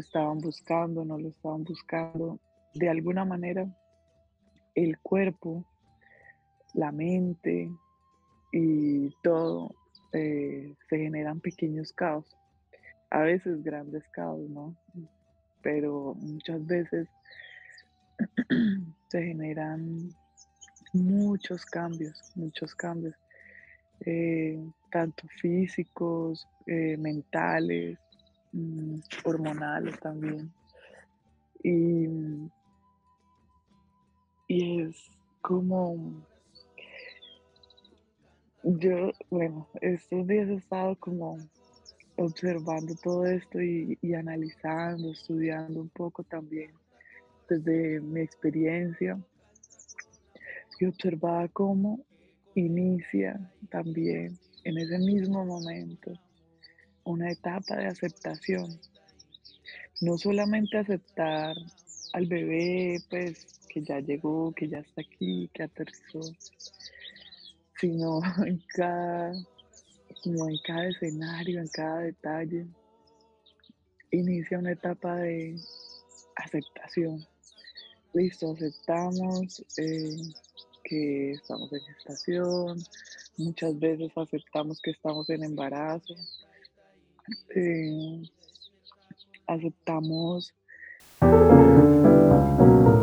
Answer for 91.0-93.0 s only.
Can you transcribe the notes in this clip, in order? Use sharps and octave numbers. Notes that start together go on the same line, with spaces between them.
E2 G4
A4
G#4
C#3 F3 A#3
A4
D3
G3 B3 E4
C#2
B2 F#3 A#3 C#4
A2 A#4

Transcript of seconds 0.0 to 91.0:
estaban buscando, no lo estaban buscando. De alguna manera, el cuerpo, la mente y todo eh, se generan pequeños caos. A veces grandes caos, ¿no? Pero muchas veces se generan muchos cambios, muchos cambios. Eh, tanto físicos, eh, mentales, mm, hormonales también. Y, es como, yo, bueno, estos días he estado como observando todo esto y, y analizando, estudiando un poco también desde mi experiencia y observaba cómo inicia también en ese mismo momento una etapa de aceptación. No solamente aceptar al bebé, pues, que ya llegó, que ya está aquí, que aterrizó, sino en cada, como en cada escenario, en cada detalle, inicia una etapa de aceptación. Listo, aceptamos eh, que estamos en gestación, muchas veces aceptamos que estamos en embarazo, eh, aceptamos